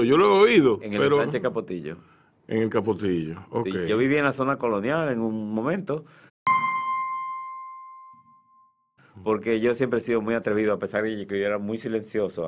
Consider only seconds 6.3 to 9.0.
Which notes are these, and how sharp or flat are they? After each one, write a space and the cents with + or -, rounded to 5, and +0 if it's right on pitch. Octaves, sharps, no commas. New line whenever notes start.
C6 +5